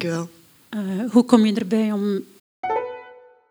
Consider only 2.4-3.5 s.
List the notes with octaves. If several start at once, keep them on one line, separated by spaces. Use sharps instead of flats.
F#5
A4
B4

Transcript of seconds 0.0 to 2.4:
je wel. Uh, hoe kom je erbij om